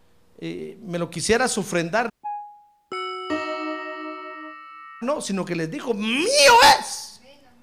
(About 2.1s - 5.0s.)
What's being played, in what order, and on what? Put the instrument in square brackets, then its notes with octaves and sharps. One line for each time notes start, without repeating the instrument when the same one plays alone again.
[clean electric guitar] G#5
[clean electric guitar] F#4 [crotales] E6 C#7
[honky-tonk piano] D#4 [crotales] D6 A#6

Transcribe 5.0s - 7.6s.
No, sino que les dijo, mío es.